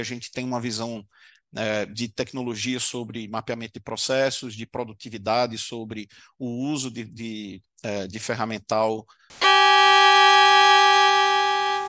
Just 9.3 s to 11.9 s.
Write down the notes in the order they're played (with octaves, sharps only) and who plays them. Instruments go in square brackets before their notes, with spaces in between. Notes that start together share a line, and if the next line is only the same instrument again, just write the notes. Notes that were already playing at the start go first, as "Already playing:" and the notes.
[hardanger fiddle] G4 G#5